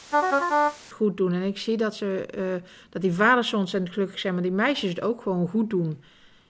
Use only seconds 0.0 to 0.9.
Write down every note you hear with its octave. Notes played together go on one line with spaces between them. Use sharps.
D4
F#4
C#4
F4
D4